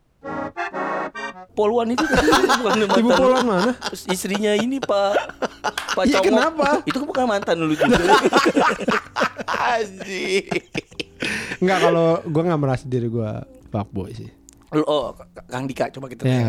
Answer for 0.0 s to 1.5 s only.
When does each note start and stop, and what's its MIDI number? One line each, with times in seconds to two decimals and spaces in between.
0.24 0.47 40
0.24 0.47 44
0.24 0.47 51
0.24 0.47 61
0.57 0.67 65
0.57 0.67 67
0.57 0.67 77
0.57 0.67 80
0.57 0.67 81
0.73 1.06 52
0.73 1.06 55
0.73 1.06 57
0.73 1.06 61
0.73 1.06 63
0.73 1.06 66
1.15 1.30 49
1.15 1.30 57
1.15 1.30 82
1.15 1.30 86
1.15 1.30 91
1.33 1.43 54